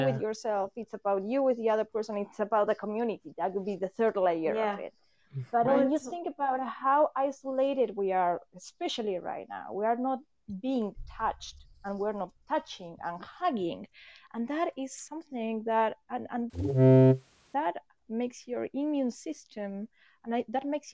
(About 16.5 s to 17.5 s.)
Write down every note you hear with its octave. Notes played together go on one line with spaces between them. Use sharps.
F2
G2
C#3
C3